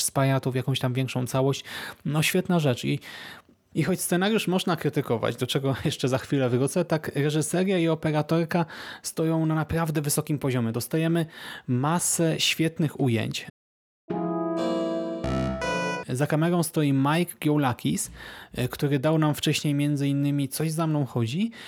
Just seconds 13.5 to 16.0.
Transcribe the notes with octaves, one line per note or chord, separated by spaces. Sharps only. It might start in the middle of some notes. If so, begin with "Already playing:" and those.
F3 E4 F4 G#4
G3 A#3 C4
C2 E5
B1 D3 F3 B4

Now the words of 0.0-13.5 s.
spaja to w jakąś tam większą całość. No świetna rzecz i i choć scenariusz można krytykować, do czego jeszcze za chwilę wrócę, tak reżyseria i operatorka stoją na naprawdę wysokim poziomie. Dostajemy masę świetnych ujęć.